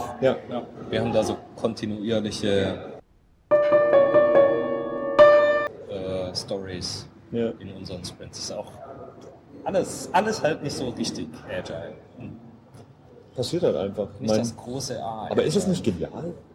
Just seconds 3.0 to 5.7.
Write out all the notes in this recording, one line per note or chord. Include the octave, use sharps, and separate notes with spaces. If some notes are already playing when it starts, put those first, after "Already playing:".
D5
D5
C#5
D5
C#5
D5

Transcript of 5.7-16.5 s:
äh, Stories ja. in unseren Sprints. Ist auch alles, alles halt nicht so richtig agile. Passiert halt einfach. Nicht Mein- das große A. Aber ist es agile. nicht genial?